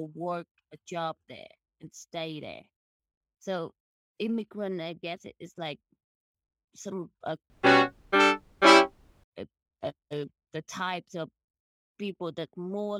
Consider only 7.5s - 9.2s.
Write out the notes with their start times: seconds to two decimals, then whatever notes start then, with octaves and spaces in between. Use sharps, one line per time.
7.64 B2 G3 C#4 F#4
8.14 G3 D4 A4
8.62 G3 C#4 E4 G4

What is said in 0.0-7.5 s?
work, a job there, and stay there. So, immigrant, I guess, is like some uh,